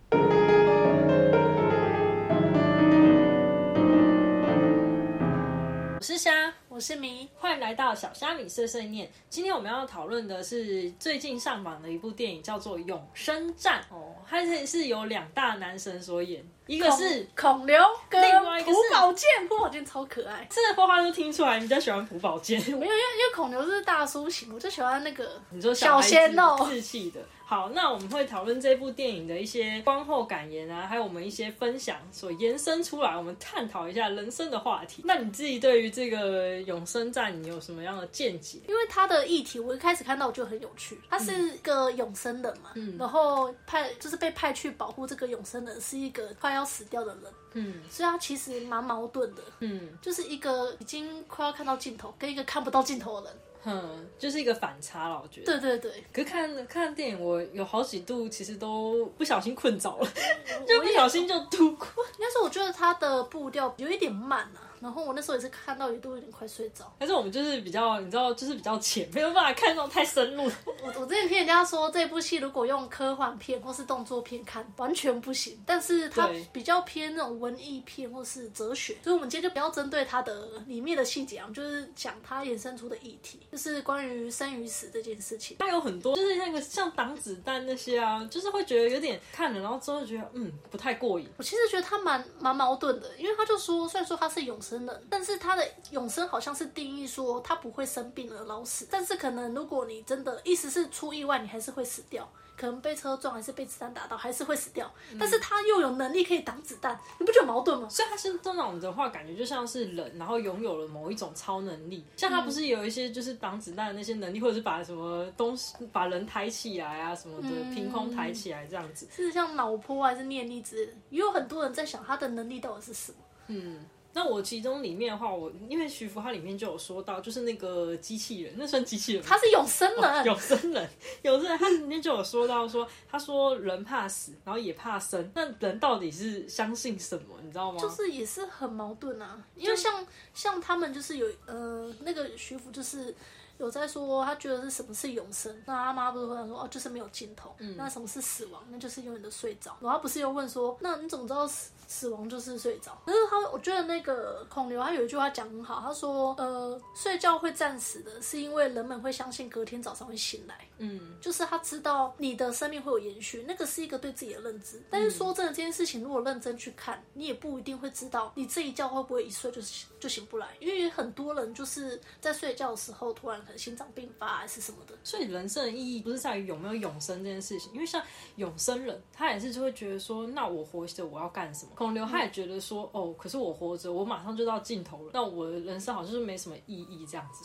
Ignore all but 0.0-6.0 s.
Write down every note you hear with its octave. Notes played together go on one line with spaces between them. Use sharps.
G2 D3 F3 G#3 A#4
G#4
G#4
D5
F#2 D#3 G#3 C#5
C5
A#4
G#2 F3 G#3 A4
G#4
G4
G#4
G#2 D#3 F#3 E4
D4
D#4
D#4
C#3 F#3 B3 D4
A#2 F#3 A3 C4 D#4
D4
D4
A2 E3 A3 C4 D#4
E2 C3 E3